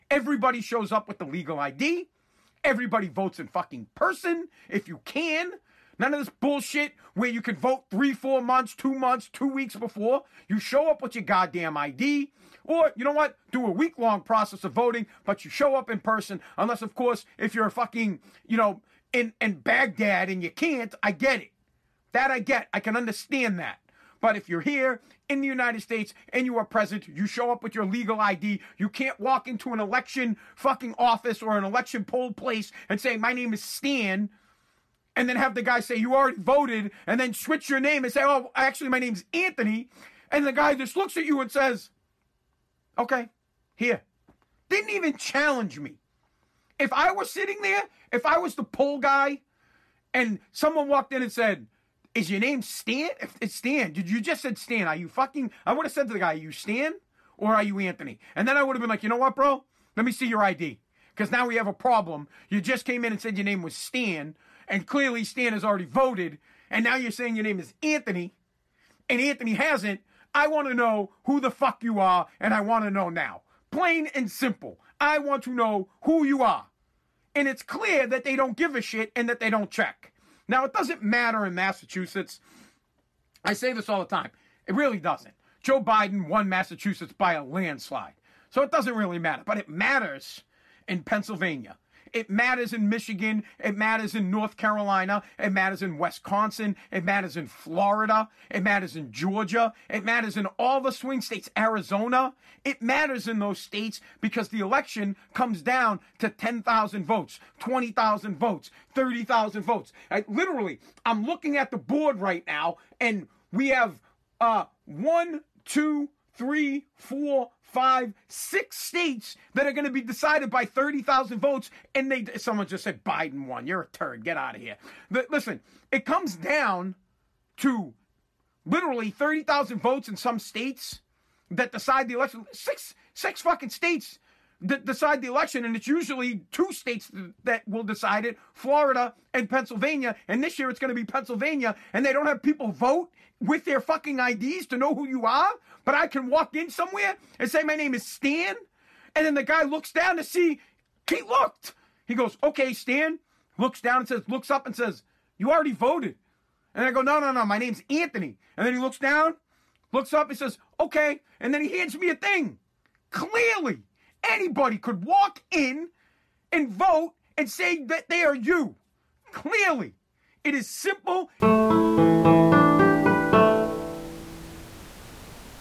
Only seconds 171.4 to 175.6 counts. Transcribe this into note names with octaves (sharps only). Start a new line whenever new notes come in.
A3
E4
E3
E3
D4
G4
B4
A3